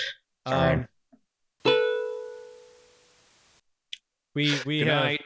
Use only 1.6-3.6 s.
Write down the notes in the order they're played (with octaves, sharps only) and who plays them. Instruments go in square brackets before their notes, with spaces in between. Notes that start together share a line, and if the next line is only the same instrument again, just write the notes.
[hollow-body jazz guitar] A4 B4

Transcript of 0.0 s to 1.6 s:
Um,